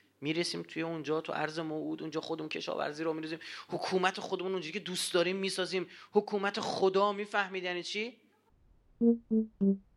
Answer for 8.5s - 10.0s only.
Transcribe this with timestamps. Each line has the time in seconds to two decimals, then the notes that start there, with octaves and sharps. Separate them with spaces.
9.01 A#3
9.31 A3
9.61 G3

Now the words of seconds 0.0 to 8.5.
می‌رسیم توی اونجا تو عرض موعود اونجا خودمون کشاورزی رو میریزیم. حکومت خودمون اونجایی که دوست داریم می‌سازیم. حکومت خدا می‌فهمید یعنی چی؟